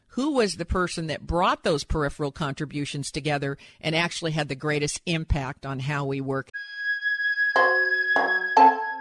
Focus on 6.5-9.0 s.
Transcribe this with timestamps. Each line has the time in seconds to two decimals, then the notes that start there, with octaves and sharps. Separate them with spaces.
6.54 G#6
7.56 F#4 C5
8.16 F#3
8.57 C4 A4 A5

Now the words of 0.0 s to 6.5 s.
who was the person that brought those peripheral contributions together and actually had the greatest impact on how we work